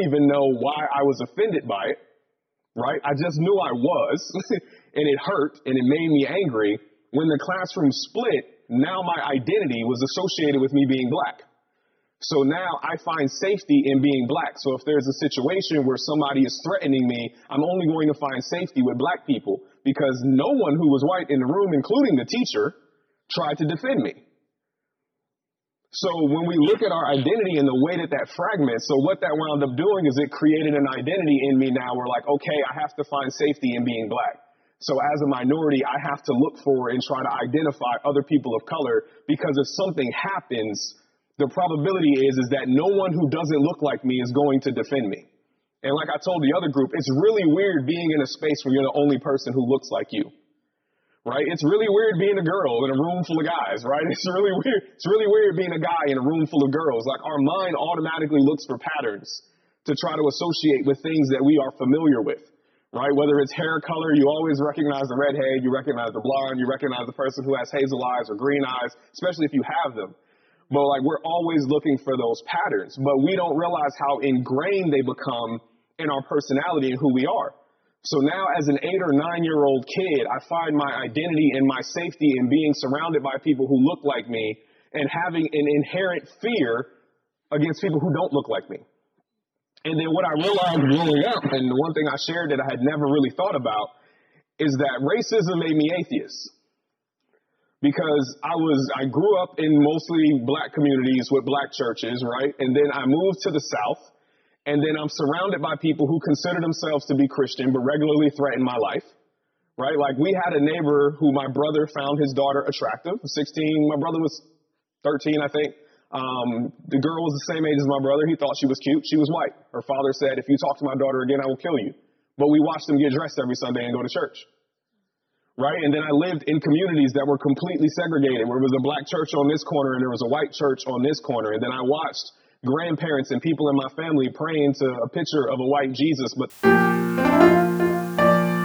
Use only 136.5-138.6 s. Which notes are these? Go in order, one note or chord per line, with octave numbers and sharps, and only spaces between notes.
A#2 F3 G4
C4
D4
E4
A#2 F3 F4
F4
A#2 F3 D5